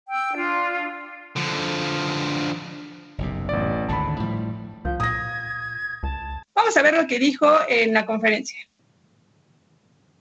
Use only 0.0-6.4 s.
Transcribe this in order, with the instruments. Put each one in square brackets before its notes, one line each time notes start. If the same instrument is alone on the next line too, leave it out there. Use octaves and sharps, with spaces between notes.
[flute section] G5 E6
D4 F4
[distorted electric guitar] D3 F3
[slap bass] F#1 B1 C3
[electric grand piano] A1 D5
[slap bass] G#1 D2 D3 [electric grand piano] A5 B5
[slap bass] A2 F3 G3
[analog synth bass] C#2 [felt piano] F3 [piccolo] G6
[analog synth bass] A#2 [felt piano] D#6 A#6 [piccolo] G#6
[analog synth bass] C#2 [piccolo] A5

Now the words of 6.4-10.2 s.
Vamos a ver lo que dijo en la conferencia.